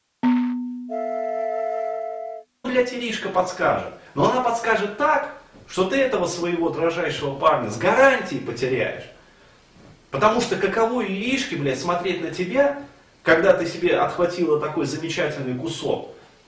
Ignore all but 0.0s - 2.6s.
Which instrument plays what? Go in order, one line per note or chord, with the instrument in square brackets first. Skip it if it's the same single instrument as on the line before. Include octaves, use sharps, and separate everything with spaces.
[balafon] B3
[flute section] A4 E5 F5